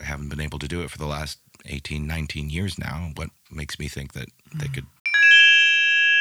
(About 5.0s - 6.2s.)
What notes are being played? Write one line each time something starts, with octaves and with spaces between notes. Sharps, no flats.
D7
G#6
E7
G7
F7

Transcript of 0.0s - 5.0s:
haven't been able to do it for the last 18 19 years now. What makes me think that they could